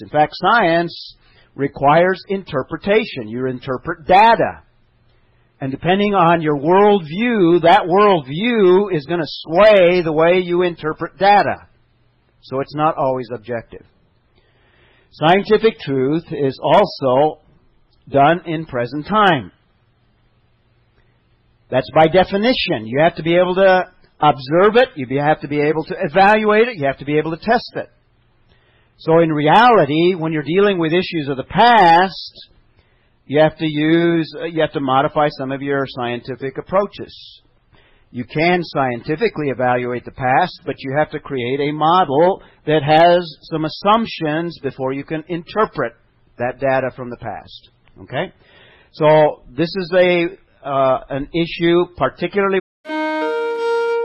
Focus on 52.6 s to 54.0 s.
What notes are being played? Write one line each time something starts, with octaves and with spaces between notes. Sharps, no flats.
D#4
A#4
A#4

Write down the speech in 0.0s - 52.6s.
In fact, science requires interpretation. You interpret data. And depending on your worldview, that worldview is going to sway the way you interpret data. So it's not always objective. Scientific truth is also done in present time. That's by definition. You have to be able to observe it, you have to be able to evaluate it, you have to be able to test it. So in reality, when you're dealing with issues of the past, you have to use, you have to modify some of your scientific approaches. You can scientifically evaluate the past, but you have to create a model that has some assumptions before you can interpret that data from the past. Okay? So this is a uh, an issue, particularly